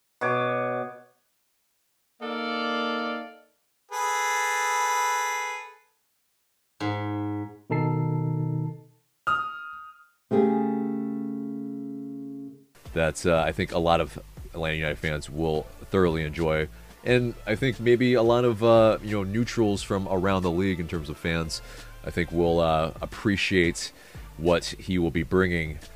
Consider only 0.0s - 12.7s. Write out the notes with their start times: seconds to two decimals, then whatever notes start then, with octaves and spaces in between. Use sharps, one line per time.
0.21 B2 C#5 D6
2.21 A#3 D#4 A4 D5 F5
3.91 G#4 A4 B4
6.80 G#2
7.70 B2 D#3 D#4 A4 A5 C7
9.27 D#6 F6
10.31 C#3 A3 G4 G#4